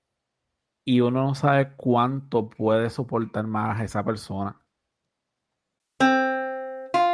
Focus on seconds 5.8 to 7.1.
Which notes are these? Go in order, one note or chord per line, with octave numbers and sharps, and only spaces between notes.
C4
F4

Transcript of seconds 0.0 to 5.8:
y uno no sabe cuánto puede soportar más a esa persona.